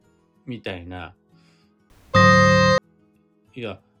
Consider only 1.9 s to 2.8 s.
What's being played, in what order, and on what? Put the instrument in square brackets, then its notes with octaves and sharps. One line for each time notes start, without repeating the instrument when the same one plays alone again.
[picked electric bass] D2 G#2 F#3 [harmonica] C5 [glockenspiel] D#6 A#6